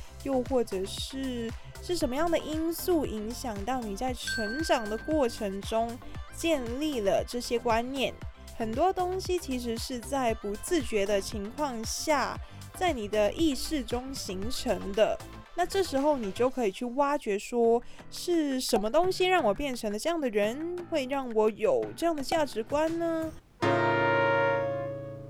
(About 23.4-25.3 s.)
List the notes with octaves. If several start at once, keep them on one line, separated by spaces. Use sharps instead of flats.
A2 C#3 D#4 F4 A#4 C#5